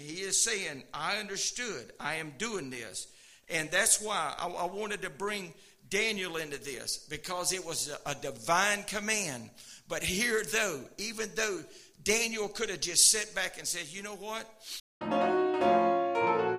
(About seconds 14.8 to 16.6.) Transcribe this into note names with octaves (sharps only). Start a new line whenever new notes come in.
A2 F3 D#4
C#4 F4
D#4 F#4
D#4
A2 F3 C#4 F4
A#4
A#2 F3
A4
F#4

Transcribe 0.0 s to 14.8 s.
He is saying, I understood. I am doing this. And that's why I, I wanted to bring Daniel into this because it was a, divine command. But here, though, even though Daniel could have just sat back and said, you know what?